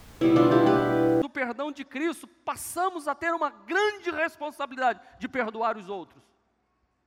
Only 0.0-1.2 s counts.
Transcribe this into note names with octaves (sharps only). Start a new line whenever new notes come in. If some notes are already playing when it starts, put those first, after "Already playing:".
B2 G3 B3 E4
D4 F4
E4 G4
G4 B4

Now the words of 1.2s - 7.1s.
o perdão de Cristo, passamos a ter uma grande responsabilidade de perdoar os outros.